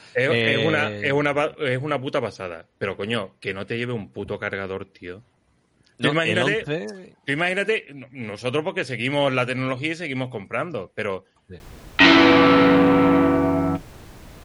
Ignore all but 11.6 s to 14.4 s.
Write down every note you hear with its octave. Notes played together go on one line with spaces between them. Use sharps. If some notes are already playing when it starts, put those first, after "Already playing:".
F#2 E3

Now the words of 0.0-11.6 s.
Es, Eh, es una, es, una, es una puta pasada. Pero coño, que no te lleve un puto cargador, tío. Tú no, imagínate, el 11, tú imagínate, no- nosotros porque seguimos la tecnología y seguimos comprando, pero Sí.